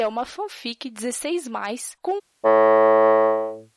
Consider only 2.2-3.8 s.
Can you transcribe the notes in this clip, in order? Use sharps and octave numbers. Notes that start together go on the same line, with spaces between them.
A2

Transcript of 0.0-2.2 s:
é uma fanfic 16 mais com